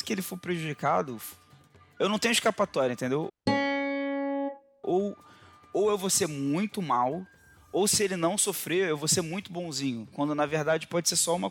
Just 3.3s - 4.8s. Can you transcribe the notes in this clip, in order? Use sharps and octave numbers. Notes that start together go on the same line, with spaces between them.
C#4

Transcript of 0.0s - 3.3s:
que ele for prejudicado, eu não tenho escapatória, entendeu?